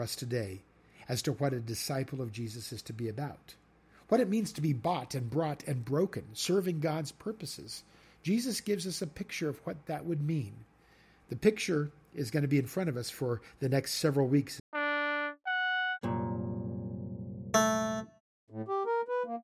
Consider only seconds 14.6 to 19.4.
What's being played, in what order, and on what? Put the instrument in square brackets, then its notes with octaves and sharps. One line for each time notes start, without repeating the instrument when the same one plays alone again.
[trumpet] D4
F#5
[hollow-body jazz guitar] C2 F#2 A#2
[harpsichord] A3
[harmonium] A2
G4
A#4
B4
A#3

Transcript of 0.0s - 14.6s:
us today as to what a disciple of Jesus is to be about, what it means to be bought and brought and broken, serving God's purposes. Jesus gives us a picture of what that would mean. The picture is going to be in front of us for the next several weeks